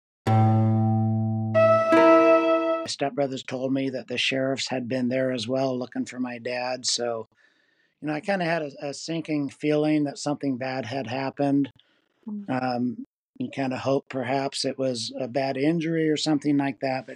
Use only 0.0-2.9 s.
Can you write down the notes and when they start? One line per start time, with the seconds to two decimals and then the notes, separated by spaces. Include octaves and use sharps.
0.27 A2
1.55 E5
1.92 E4 A#4